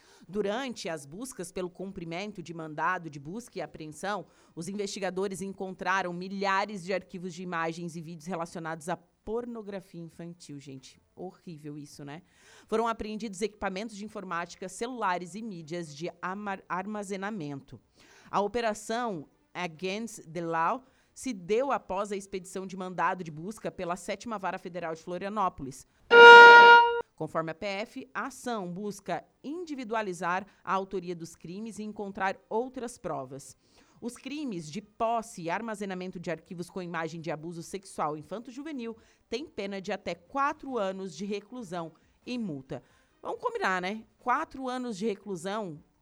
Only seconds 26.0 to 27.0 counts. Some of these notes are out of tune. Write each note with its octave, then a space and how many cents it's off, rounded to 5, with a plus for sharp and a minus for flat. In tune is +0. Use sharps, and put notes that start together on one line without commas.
A#4 +25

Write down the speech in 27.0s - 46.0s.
Conforme a PF, a ação busca individualizar a autoria dos crimes e encontrar outras provas. Os crimes de posse e armazenamento de arquivos com imagem de abuso sexual infanto-juvenil têm pena de até quatro anos de reclusão e multa. Vamos combinar, né? Quatro anos de reclusão